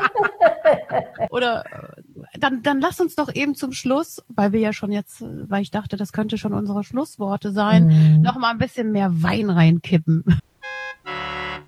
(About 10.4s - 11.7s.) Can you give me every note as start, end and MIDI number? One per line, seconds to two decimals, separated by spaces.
10.63 10.91 72
10.63 10.91 80
11.06 11.55 38
11.06 11.55 54
11.06 11.55 76
11.06 11.55 77
11.06 11.55 83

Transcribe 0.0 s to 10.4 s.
Oder äh, dann, dann lass uns doch eben zum Schluss, weil wir ja schon jetzt, weil ich dachte, das könnte schon unsere Schlussworte sein, mhm. noch mal ein bisschen mehr Wein reinkippen.